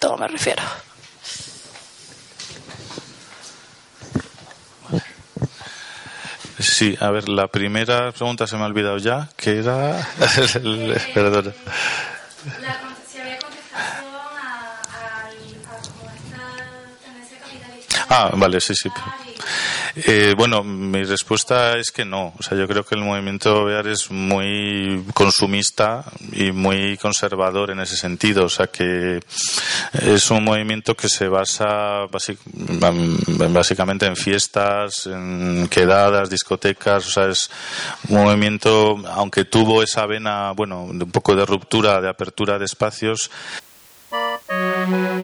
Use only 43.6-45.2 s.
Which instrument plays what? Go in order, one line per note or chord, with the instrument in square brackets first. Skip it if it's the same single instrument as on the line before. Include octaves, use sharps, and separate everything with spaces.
[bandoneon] A#3 D5 B5
[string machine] F#3 [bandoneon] C#5 D#5
[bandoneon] B4 G#5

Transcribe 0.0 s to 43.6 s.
todo me refiero. Sí, a ver, la primera pregunta se me ha olvidado ya, que era... Perdón. La, si había contestación a, a, a, esta tendencia capitalista. Ah, vale, sí, sí. Eh, bueno, mi respuesta es que no. O sea, yo creo que el movimiento BEAR es muy consumista y muy conservador en ese sentido. O sea, que es un movimiento que se basa básicamente en fiestas, en quedadas, discotecas. O sea, es un movimiento, aunque tuvo esa vena, bueno, un poco de ruptura, de apertura de espacios,